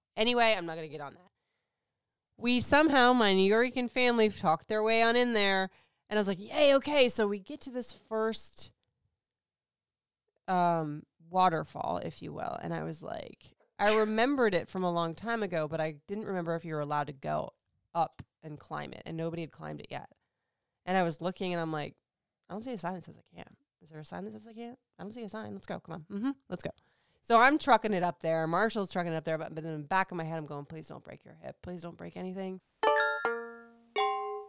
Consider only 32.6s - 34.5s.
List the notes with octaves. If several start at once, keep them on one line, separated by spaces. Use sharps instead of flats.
A4 D5
F6 G#6 A6
A#3
G#4 G5 C6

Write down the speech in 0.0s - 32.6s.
Anyway, I'm not gonna get on that. We somehow, my New Yorkian family, talked their way on in there, and I was like, "Yay, okay." So we get to this first um waterfall, if you will, and I was like, I remembered it from a long time ago, but I didn't remember if you were allowed to go up and climb it, and nobody had climbed it yet. And I was looking, and I'm like, I don't see a sign that says I can't. Is there a sign that says I can't? I don't see a sign. Let's go. Come on. Mm-hmm. Let's go. So I'm trucking it up there. Marshall's trucking it up there, but, but in the back of my head, I'm going, please don't break your hip. Please don't break anything.